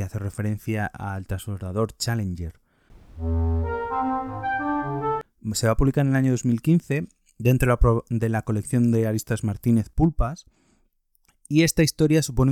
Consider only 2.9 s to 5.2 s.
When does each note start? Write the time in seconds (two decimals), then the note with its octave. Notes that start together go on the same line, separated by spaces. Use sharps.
3.13 E2
3.64 A#4
3.89 C4
4.02 C4
4.25 G#2
4.42 G5
4.59 D4
4.81 C#3
5.01 A4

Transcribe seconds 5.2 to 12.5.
Se va a publicar en el año 2015 dentro de la colección de Aristas Martínez Pulpas y esta historia supone